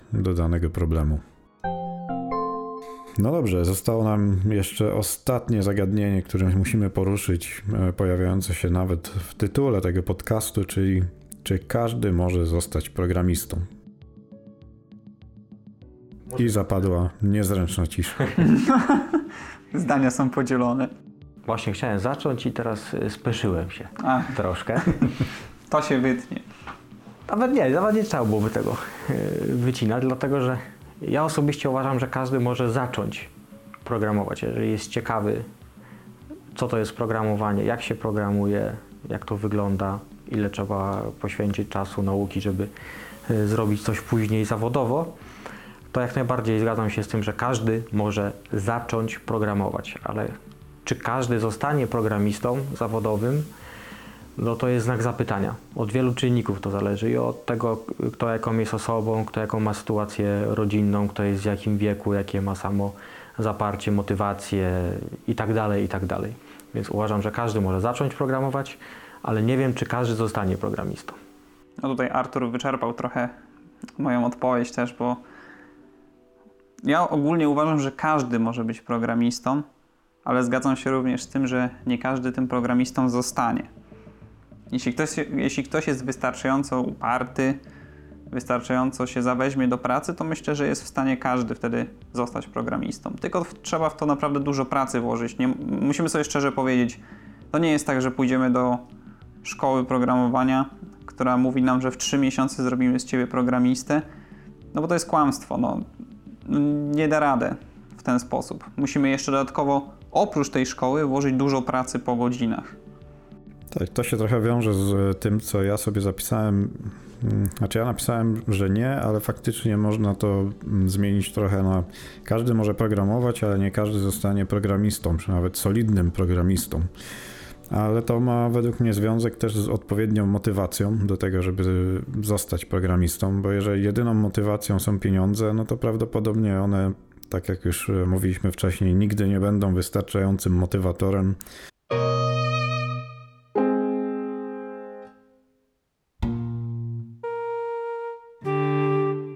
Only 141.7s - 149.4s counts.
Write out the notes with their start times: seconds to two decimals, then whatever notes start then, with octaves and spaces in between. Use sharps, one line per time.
141.91 B2 A#4 C#5 D#5
143.55 G#3 C4
146.22 A#2
147.24 A#4
148.44 D3 G4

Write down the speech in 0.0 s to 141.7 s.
do danego problemu. No dobrze, zostało nam jeszcze ostatnie zagadnienie, które musimy poruszyć, e, pojawiające się nawet w tytule tego podcastu, czyli czy każdy może zostać programistą. I zapadła niezręczna cisza. Zdania są podzielone. Właśnie chciałem zacząć i teraz y, speszyłem się A. troszkę. To się wytnie. Nawet nie, nawet nie trzeba byłoby tego y, wycinać, dlatego że ja osobiście uważam, że każdy może zacząć programować, jeżeli jest ciekawy, co to jest programowanie, jak się programuje, jak to wygląda, ile trzeba poświęcić czasu, nauki, żeby y, zrobić coś później zawodowo to jak najbardziej zgadzam się z tym, że każdy może zacząć programować, ale czy każdy zostanie programistą zawodowym, no to jest znak zapytania. Od wielu czynników to zależy i od tego, kto jaką jest osobą, kto jaką ma sytuację rodzinną, kto jest w jakim wieku, jakie ma samo zaparcie, motywację i tak dalej, i tak. Więc uważam, że każdy może zacząć programować, ale nie wiem, czy każdy zostanie programistą. No tutaj Artur wyczerpał trochę moją odpowiedź też, bo ja ogólnie uważam, że każdy może być programistą, ale zgadzam się również z tym, że nie każdy tym programistą zostanie. Jeśli ktoś, jeśli ktoś jest wystarczająco uparty, wystarczająco się zaweźmie do pracy, to myślę, że jest w stanie każdy wtedy zostać programistą. Tylko trzeba w to naprawdę dużo pracy włożyć. Nie, musimy sobie szczerze powiedzieć, to nie jest tak, że pójdziemy do szkoły programowania, która mówi nam, że w 3 miesiące zrobimy z ciebie programistę, no bo to jest kłamstwo. No, nie da radę w ten sposób. Musimy jeszcze dodatkowo oprócz tej szkoły włożyć dużo pracy po godzinach. Tak, to się trochę wiąże z tym, co ja sobie zapisałem. Znaczy, ja napisałem, że nie, ale faktycznie można to zmienić trochę na. Każdy może programować, ale nie każdy zostanie programistą, czy nawet solidnym programistą. Ale to ma według mnie związek też z odpowiednią motywacją do tego, żeby zostać programistą, bo jeżeli jedyną motywacją są pieniądze, no to prawdopodobnie one, tak jak już mówiliśmy wcześniej, nigdy nie będą wystarczającym motywatorem